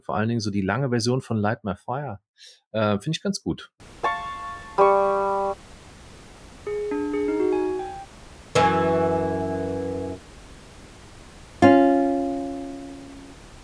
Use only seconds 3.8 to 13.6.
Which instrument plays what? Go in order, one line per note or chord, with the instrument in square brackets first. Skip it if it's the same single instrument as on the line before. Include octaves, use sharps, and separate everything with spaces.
[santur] F5 A5 C#6
G3 C#6
[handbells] G#4
D4
G#4
D#4
F#4
G#5
G5
[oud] F#2 E3
[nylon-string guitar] C#4 F4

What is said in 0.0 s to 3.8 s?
Vor allen Dingen so die lange Version von Light My Fire. Äh, Finde ich ganz gut.